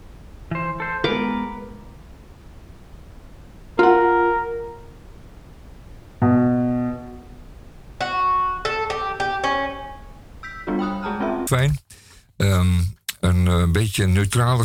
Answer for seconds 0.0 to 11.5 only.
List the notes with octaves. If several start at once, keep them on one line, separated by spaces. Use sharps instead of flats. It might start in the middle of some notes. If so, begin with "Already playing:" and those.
E3 C5
A4 C5
G#3 B3 A#4 B4 D6
F4 A#4 F#5
B2
F#4
A4
G4
G4
C#4
E6 G6 B6
G3 B3 D4 F4 F#4
G5 B5 D#6 F#6
G#3 G#4 A5 A#5 F6
C4 C#4 F4 E5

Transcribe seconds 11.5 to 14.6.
fijn. Ehm, een eh, beetje neutrale